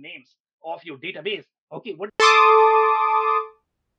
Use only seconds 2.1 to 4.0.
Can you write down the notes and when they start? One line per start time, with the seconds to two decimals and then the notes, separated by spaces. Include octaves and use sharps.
2.20 A4 A5 C6 D6 D#6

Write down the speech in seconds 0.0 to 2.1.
names of your database, okay, what